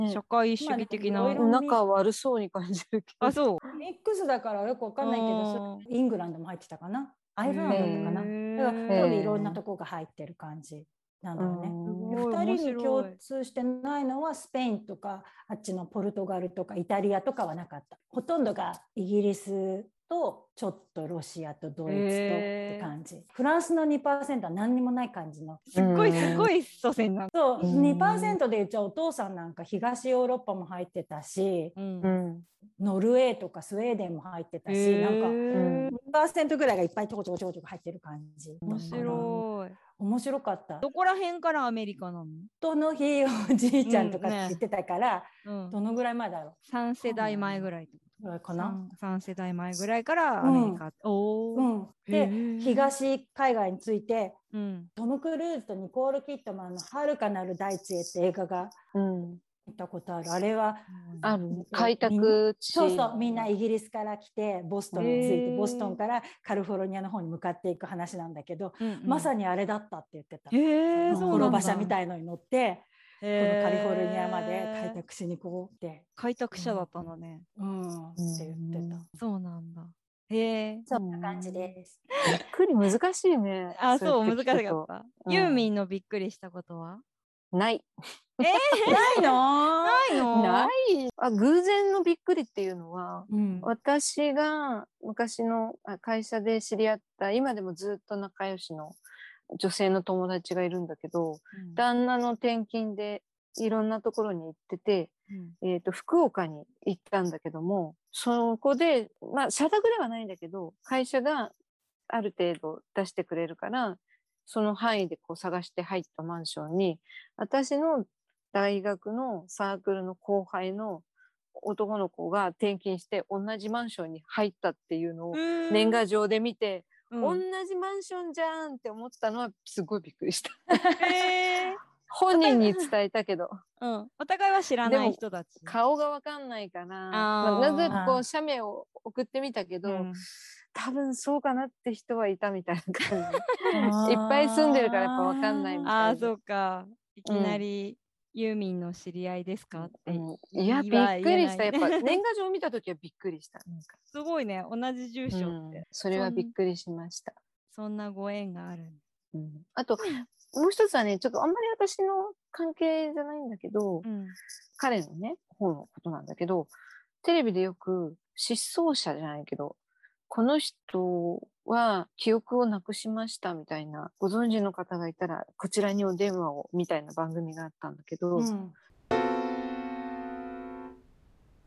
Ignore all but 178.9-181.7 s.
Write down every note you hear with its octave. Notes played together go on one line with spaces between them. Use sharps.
B3 C4 F4 F#4 A4